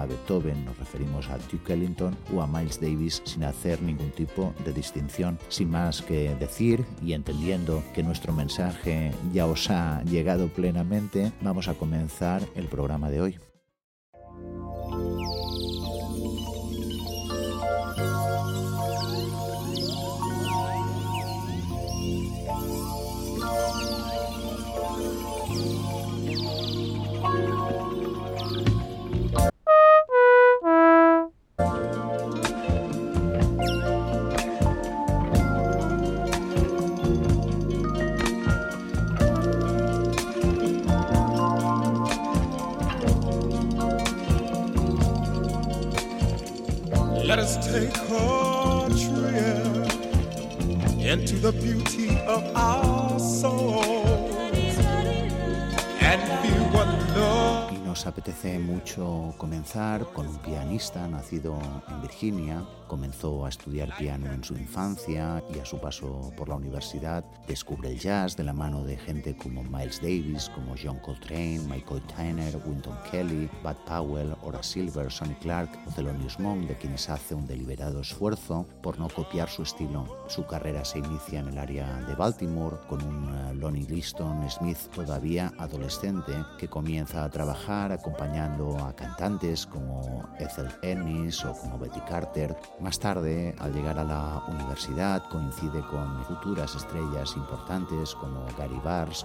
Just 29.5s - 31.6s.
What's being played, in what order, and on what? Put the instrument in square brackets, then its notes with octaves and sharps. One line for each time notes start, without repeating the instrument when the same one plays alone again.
[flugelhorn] D#5
B4
E4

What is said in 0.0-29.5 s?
Beethoven, nos referimos a Duke Ellington o a Miles Davis sin hacer ningún tipo de distinción. Sin más que decir y entendiendo que nuestro mensaje ya os ha llegado plenamente, vamos a comenzar el programa de hoy.